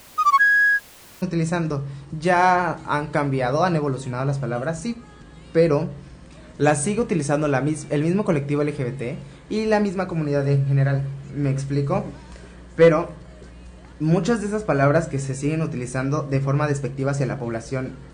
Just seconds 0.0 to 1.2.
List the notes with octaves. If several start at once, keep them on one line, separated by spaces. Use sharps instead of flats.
D#6
D6
C#6
G#6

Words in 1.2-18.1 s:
utilizando. Ya han cambiado, han evolucionado las palabras, sí, pero las sigue utilizando la mis- el mismo colectivo LGBT y la misma comunidad en general. ¿Me explico? Pero muchas de esas palabras que se siguen utilizando de forma despectiva hacia la población